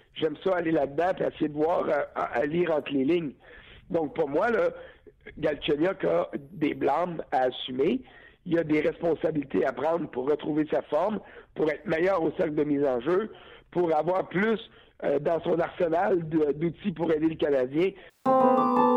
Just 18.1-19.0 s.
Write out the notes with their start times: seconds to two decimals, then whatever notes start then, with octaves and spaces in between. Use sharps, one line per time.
18.26 C4
18.40 B3
18.57 D6
18.76 A5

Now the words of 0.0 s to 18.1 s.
j'aime ça aller là-dedans et essayer de voir, euh, à, à lire entre les lignes. Donc, pour moi, là, Galchenyuk a des blâmes à assumer. Il a des responsabilités à prendre pour retrouver sa forme, pour être meilleur au cercle de mise en jeu, pour avoir plus euh, dans son arsenal d'outils pour aider le Canadien